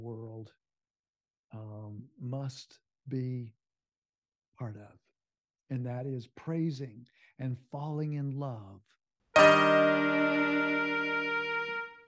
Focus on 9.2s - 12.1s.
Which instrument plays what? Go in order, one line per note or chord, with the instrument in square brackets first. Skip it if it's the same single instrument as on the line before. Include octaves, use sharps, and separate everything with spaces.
[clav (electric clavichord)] D#3 G3 [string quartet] D4 [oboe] A#4 [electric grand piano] D#5